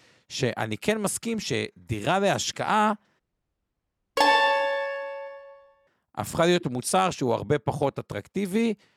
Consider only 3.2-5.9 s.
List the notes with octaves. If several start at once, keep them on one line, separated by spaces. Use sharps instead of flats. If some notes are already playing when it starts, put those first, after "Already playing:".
C#5 A5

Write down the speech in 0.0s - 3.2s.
שאני כן מסכים שדירה להשקעה